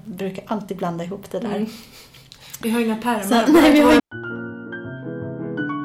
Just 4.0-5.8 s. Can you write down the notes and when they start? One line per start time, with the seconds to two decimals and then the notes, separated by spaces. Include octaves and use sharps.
4.11 A#2 F#6
4.23 F6
4.30 F3 A#3 C#4
4.36 F6
4.48 A#2
4.66 F3 A#3 C#4
4.72 G6
4.84 C3
5.02 E3 G#3 B3
5.22 C3
5.39 E3 G#3 B3
5.57 D3 F#6
5.69 C#6